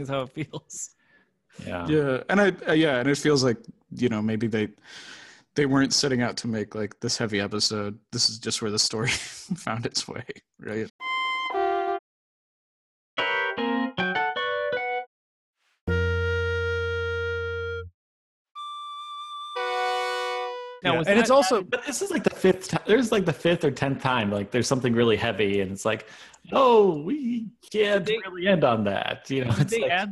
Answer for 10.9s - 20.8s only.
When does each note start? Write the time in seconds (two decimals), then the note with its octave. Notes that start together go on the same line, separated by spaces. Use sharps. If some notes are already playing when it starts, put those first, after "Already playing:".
11.03 C6
11.53 F4 G4
13.18 G4 A#4 B4 C#5 E5
13.58 A#3 C4 A#4 G#5
13.98 F#3 G5
14.15 A4 F#5
14.36 B4 D5 C#6
14.73 B4 F#5
15.88 F2 A#4
18.55 D6
19.56 F#4 B4 F#5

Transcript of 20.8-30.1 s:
Now, Yeah, was and it's also But this is like the fifth time. There's like the fifth or tenth time. Like there's something really heavy, and it's like, oh, we can't They- really end on that. You know, Did it's they like, add